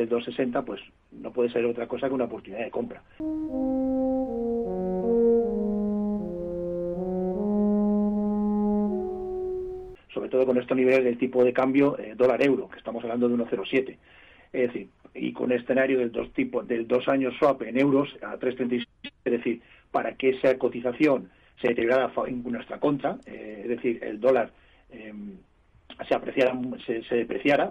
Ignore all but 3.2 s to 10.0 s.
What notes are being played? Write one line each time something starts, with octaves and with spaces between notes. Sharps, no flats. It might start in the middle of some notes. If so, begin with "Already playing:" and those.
Already playing: D#4
C4
A#3
F#3
A#3
G#3
F3
F#3
G#3
G#3
F#4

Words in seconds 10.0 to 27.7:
sobre todo con estos niveles del tipo de cambio dólar-euro, que estamos hablando de 1,07. Es decir, y con escenario del dos tipo, del dos años swap en euros a 3,36, es decir, para que esa cotización se deteriorara en nuestra contra, es decir, el dólar se apreciara, se, se depreciara